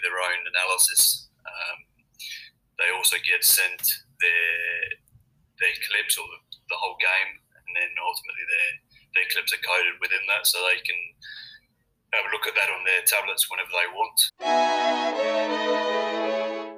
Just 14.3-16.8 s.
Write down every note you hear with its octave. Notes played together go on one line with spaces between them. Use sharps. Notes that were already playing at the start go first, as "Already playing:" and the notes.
B3 D#4 F#4 E5 G#5
A3 D#4 A4 C#5 E5
B4 D#5
A3 E4 G#4
C#5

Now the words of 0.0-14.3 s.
their own analysis. Um, they also get sent their their clips or the, whole game, and then ultimately their their clips are coded within that, so they can have a look at that on their tablets whenever they want.